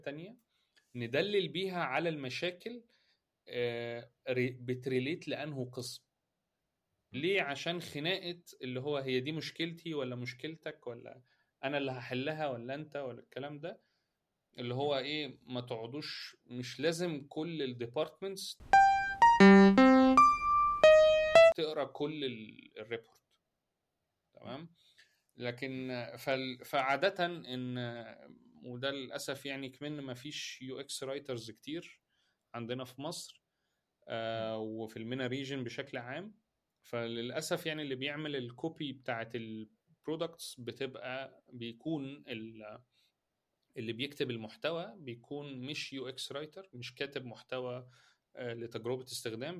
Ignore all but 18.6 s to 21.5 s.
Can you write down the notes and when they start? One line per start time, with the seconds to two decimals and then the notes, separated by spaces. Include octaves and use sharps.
18.73 G5
19.22 A#5
19.40 G3
19.78 C4
20.17 D6
20.84 D#5
21.35 E5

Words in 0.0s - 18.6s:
تانية ندلل بيها على المشاكل آه، ري- بت relate لأنه قسم ليه؟ عشان خناقة اللي هو هي دي مشكلتي ولا مشكلتك ولا أنا اللي هحلها ولا أنت ولا الكلام ده؟ اللي هو إيه ما تقعدوش مش لازم كل ال departments